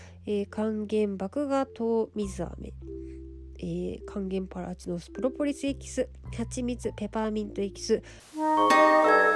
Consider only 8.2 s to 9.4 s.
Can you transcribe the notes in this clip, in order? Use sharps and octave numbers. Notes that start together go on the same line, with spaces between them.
D#4
G#2 C#6
D#4 G4 D#5
G2 A4 E6 G#6